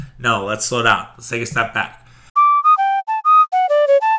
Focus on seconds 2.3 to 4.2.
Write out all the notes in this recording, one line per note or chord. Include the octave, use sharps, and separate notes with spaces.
D6
D#6
G5
A5
D#6
F#5
D5
C#5
A5